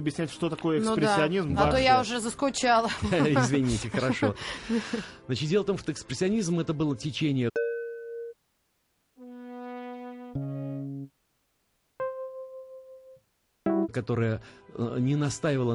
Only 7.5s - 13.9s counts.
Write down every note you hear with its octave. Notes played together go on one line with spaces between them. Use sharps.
A#4
B3
C#3 C#4 D#5
C5
G3 E4 F#4